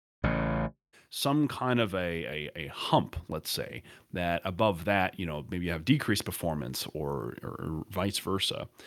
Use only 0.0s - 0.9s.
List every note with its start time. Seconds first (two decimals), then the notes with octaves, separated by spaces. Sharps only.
0.24 A1 C#3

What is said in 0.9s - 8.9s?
some kind of a, a, a hump, let's say, that above that, you know, maybe you have decreased performance or, or vice versa.